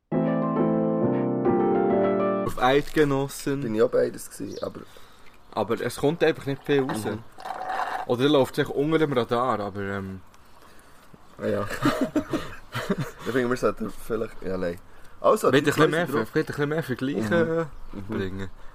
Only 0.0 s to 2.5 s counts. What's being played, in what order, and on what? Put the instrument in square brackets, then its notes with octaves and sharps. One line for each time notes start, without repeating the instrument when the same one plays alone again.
[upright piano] E3 A3 C4 E4 [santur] E5
[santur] D5
C5
[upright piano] E3 A3 C4 E4 [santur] A4
[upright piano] C3 G3 A#3 D4 F4
[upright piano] C3 G3 A#3 D4 F4 [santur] G4
[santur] A4
F5
[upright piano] A#2 G3 D4 [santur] E5
[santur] E5
D5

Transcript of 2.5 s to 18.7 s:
auf Eidgenossen. Bin ich auch beides gewesen, aber Aber es kommt einfach nicht viel raus. Mhm. Oder er läuft sich unter dem Radar, aber ähm, ah ja. da finde wir sollten vielleicht, ja nein. Also, wird ein bisschen mehr, ein bisschen mehr Vergleiche Mhm. bringen.